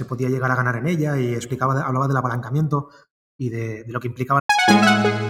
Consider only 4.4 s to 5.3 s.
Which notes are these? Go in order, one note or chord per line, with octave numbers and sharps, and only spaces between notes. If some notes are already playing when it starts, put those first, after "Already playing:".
G#5
F#5
A2 G#3 G#5
E5
F#5
G#4